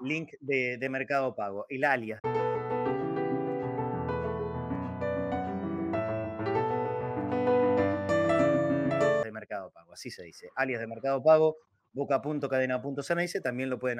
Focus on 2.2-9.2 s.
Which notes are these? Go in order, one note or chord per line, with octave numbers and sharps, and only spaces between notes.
B2 A4
A4
B3
B3 A4
B3 A4
C#3 G4
E3
B3 G4
C#3
B3
B2
B2 A4
E2
A3 B4
A3
A3
B2
F#2
F#2
B3 D5
F#2
F#2 F#5
G3
E3
E3
A2 E5
A2
A2
A2
G4
B2 A4
B3
B3
B2
G2
B3
B3 B4
G2
G2 D5
G2
E3 D5
E3
E5
C#3 D5
C#3
C#3
C#3
E5
A3 D5